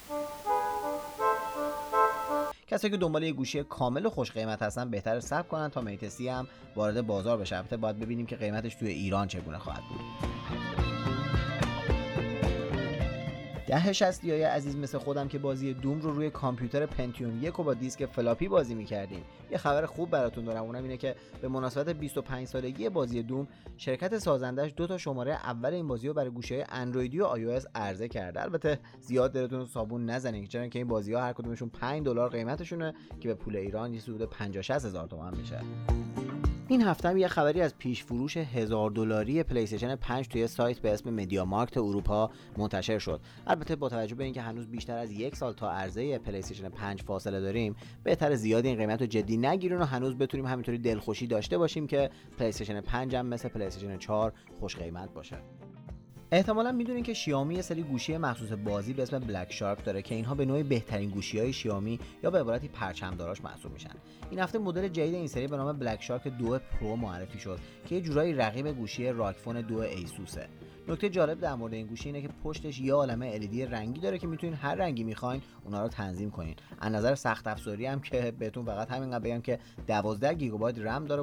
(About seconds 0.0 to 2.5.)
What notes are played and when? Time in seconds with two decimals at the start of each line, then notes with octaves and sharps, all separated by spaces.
0.09 D4
0.45 G#4 B4
0.82 D4
1.19 A4 C5 E5
1.55 D4
1.92 A4 C5 E5
2.29 D4